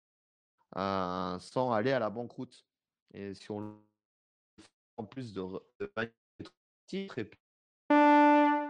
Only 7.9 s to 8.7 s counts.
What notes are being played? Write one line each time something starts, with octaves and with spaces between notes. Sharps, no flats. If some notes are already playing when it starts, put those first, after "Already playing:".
Already playing: D4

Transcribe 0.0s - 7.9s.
euh, sans aller à la banqueroute. Et si on en plus de, de titre puis,